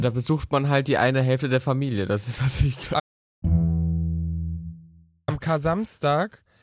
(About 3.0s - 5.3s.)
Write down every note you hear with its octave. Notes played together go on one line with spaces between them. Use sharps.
E2 E3